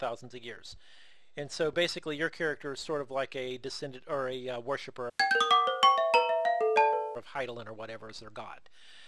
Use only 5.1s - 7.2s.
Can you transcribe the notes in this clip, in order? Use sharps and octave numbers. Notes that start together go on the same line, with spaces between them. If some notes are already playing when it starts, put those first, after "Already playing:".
G5 G#6
A#4 G6
D#6
F#5 D6
C5
G5 C#6
E5
B4 A#5
E5
F5
A4
D5 A5
B4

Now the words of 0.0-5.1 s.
thousands of years. And so basically, your character is sort of like a descendant or a uh, worshiper